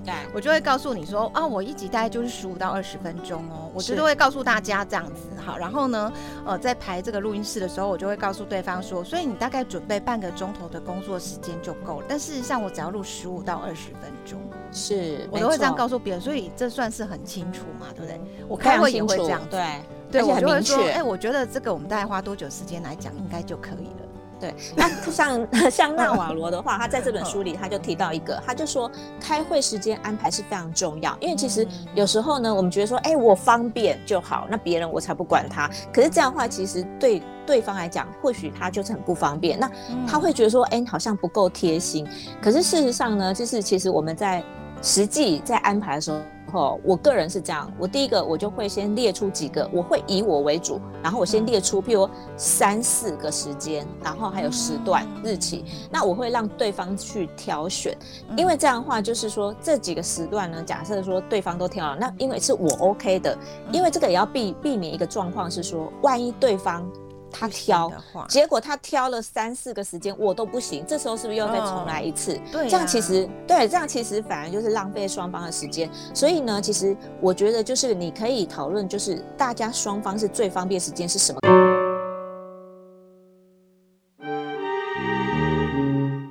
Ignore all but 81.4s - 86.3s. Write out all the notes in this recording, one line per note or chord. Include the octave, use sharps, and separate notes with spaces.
F#3 C5 D5
D3 G5
G4 G#4 A#5
C2
D#2
C#3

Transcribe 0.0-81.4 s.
对，我就会告诉你说啊，我一集大概就是十五到二十分钟哦，我觉得会告诉大家这样子好。然后呢，呃，在排这个录音室的时候，我就会告诉对方说，所以你大概准备半个钟头的工作时间就够了。但事实上，我只要录十五到二十分钟，是我都会这样告诉别人，所以这算是很清楚嘛，对不对？我开会也会这样，对，对我就会说，哎，我觉得这个我们大概花多久时间来讲，应该就可以了。对，那像 像纳瓦罗的话，他在这本书里他就提到一个，他就说开会时间安排是非常重要，因为其实有时候呢，我们觉得说，哎，我方便就好，那别人我才不管他。可是这样的话，其实对对方来讲，或许他就是很不方便，那他会觉得说，哎，好像不够贴心。可是事实上呢，就是其实我们在实际在安排的时候。哦，我个人是这样，我第一个我就会先列出几个，我会以我为主，然后我先列出，譬如三四个时间，然后还有时段、日期，那我会让对方去挑选，因为这样的话就是说这几个时段呢，假设说对方都挑了，那因为是我 OK 的，因为这个也要避避免一个状况是说，万一对方。他挑，结果他挑了三四个时间，我都不行。这时候是不是又再重来一次？对，这样其实对，这样其实反而就是浪费双方的时间。所以呢，其实我觉得就是你可以讨论，就是大家双方是最方便时间是什么。